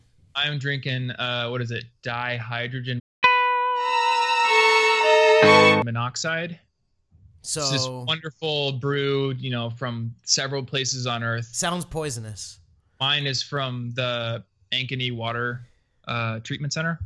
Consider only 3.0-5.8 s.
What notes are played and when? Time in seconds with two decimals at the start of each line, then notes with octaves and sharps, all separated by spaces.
3.24 B4
3.81 A#5 E6
4.47 A4 C#6
5.01 A4 D#5
5.43 G#2 D#3 C4 B4 A5 C#6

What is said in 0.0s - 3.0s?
I'm drinking, uh, what is it, dihydrogen